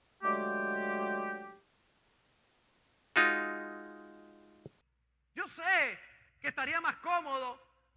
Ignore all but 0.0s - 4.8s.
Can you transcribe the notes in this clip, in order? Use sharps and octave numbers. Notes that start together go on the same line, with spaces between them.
D3 F#3 G#3 A3 G4
G#3 D#4 F4 F#4